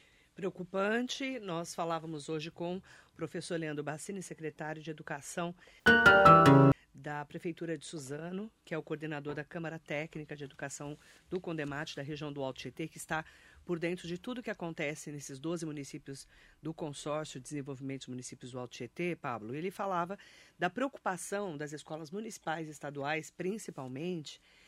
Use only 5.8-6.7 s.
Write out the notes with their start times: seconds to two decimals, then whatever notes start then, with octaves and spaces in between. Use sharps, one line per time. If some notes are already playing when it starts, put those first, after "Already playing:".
5.86 A#3 F#6
6.06 G3 F6
6.25 E3 E6
6.46 C#3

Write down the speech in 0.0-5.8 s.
Preocupante. Nós falávamos hoje com o professor Leandro Bassini, secretário de Educação